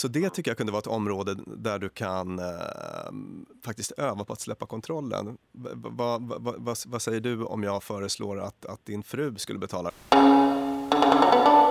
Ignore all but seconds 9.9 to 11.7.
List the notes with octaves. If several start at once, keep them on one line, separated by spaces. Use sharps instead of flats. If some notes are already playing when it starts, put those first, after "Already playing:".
C#3
D3
C#3
D3
F#3
B3
D4